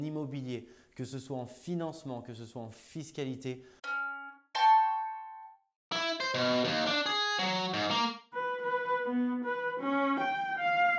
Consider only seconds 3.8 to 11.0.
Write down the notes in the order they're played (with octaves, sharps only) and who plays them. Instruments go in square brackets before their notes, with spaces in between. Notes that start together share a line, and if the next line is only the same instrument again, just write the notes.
[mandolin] C#4
G5 A5 C6 C#6
[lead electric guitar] E4
C5
B2
D#2
D4
G#4
F#3
G#2
A#3
[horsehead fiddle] B4
B4
B3
B4
C#4
G5
F5